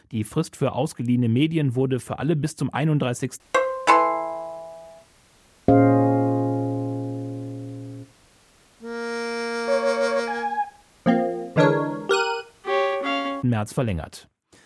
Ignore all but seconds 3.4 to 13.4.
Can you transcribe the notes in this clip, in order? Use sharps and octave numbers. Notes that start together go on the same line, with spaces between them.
C5
E3 A4 C6
A#2 C#4 G#4 C5 D#5 F5
A#3
C#5
G#5
F3 A#3 C4
D3 E3 G#3 D4 A#4 C#5
G4 A#4 F#6 D#7
G4 C#5
C#4 F5